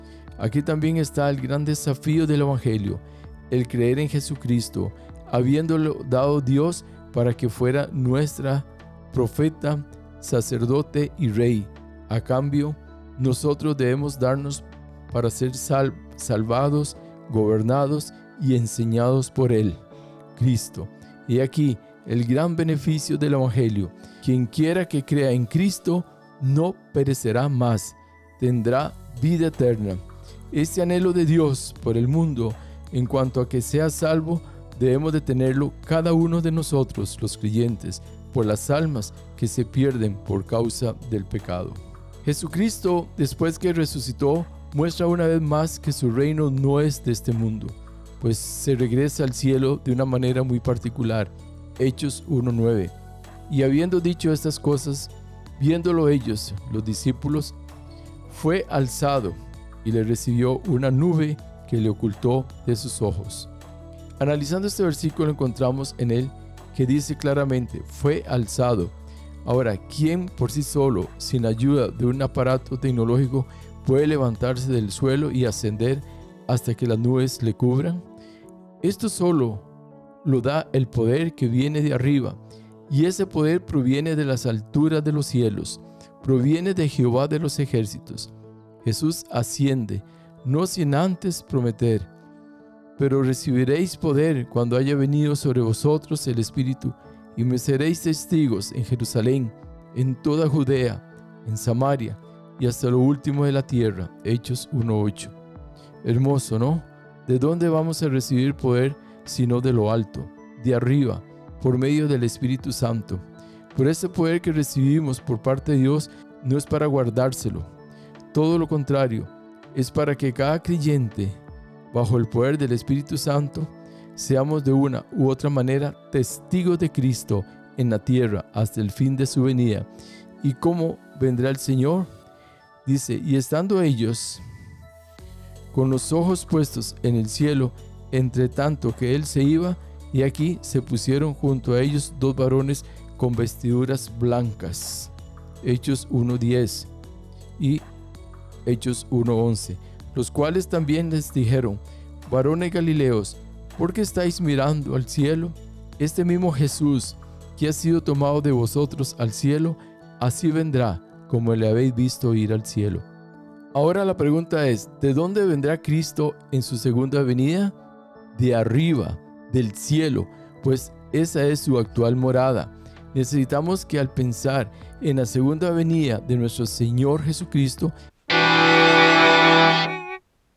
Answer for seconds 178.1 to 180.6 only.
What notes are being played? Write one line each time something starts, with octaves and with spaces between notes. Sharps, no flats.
E3 G3 D4 F#4 C5 G#5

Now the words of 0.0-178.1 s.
Aquí también está el gran desafío del Evangelio, el creer en Jesucristo, habiéndolo dado Dios para que fuera nuestra profeta, sacerdote y rey. A cambio, nosotros debemos darnos para ser salvados, gobernados y enseñados por Él, Cristo. Y aquí el gran beneficio del Evangelio. Quien quiera que crea en Cristo no perecerá más, tendrá vida eterna. Este anhelo de Dios por el mundo, en cuanto a que sea salvo, debemos de tenerlo cada uno de nosotros, los creyentes, por las almas que se pierden por causa del pecado. Jesucristo, después que resucitó, muestra una vez más que su reino no es de este mundo, pues se regresa al cielo de una manera muy particular. Hechos 1.9. Y habiendo dicho estas cosas, viéndolo ellos, los discípulos, fue alzado y le recibió una nube que le ocultó de sus ojos. Analizando este versículo encontramos en él que dice claramente, fue alzado. Ahora, ¿quién por sí solo, sin ayuda de un aparato tecnológico, puede levantarse del suelo y ascender hasta que las nubes le cubran? Esto solo lo da el poder que viene de arriba, y ese poder proviene de las alturas de los cielos, proviene de Jehová de los ejércitos. Jesús asciende, no sin antes prometer, pero recibiréis poder cuando haya venido sobre vosotros el Espíritu, y me seréis testigos en Jerusalén, en toda Judea, en Samaria y hasta lo último de la tierra. Hechos 1.8. Hermoso, ¿no? ¿De dónde vamos a recibir poder sino de lo alto, de arriba, por medio del Espíritu Santo? Por ese poder que recibimos por parte de Dios no es para guardárselo, todo lo contrario, es para que cada creyente bajo el poder del Espíritu Santo, seamos de una u otra manera testigos de Cristo en la tierra hasta el fin de su venida. ¿Y cómo vendrá el Señor? Dice, y estando ellos con los ojos puestos en el cielo, entre tanto que Él se iba, y aquí se pusieron junto a ellos dos varones con vestiduras blancas. Hechos 1.10 y Hechos 1.11 los cuales también les dijeron, varones Galileos, ¿por qué estáis mirando al cielo? Este mismo Jesús, que ha sido tomado de vosotros al cielo, así vendrá como le habéis visto ir al cielo. Ahora la pregunta es, ¿de dónde vendrá Cristo en su segunda venida? De arriba, del cielo, pues esa es su actual morada. Necesitamos que al pensar en la segunda venida de nuestro Señor Jesucristo,